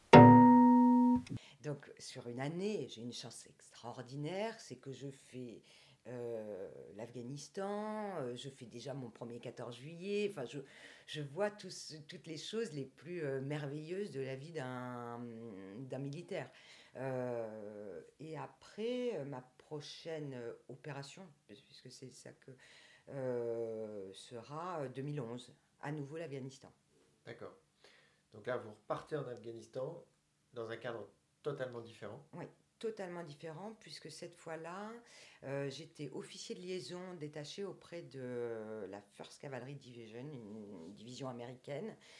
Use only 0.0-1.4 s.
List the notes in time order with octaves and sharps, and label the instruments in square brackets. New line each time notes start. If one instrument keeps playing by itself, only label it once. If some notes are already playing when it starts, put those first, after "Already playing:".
[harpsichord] D#2 A#2 D3 [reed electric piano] B3 A#5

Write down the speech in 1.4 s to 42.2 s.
Donc sur une année, j'ai une chance extraordinaire, c'est que je fais euh, l'Afghanistan, euh, je fais déjà mon premier 14 juillet, enfin je, je vois tous, toutes les choses les plus euh, merveilleuses de la vie d'un militaire. et après, ma prochaine opération, puisque c'est ça que sera 2011, à nouveau l'Afghanistan. D'accord. Donc là, vous repartez en Afghanistan dans un cadre totalement différent. Oui totalement différent puisque cette fois-là, euh, j'étais officier de liaison détaché auprès de la First Cavalry Division, une division américaine.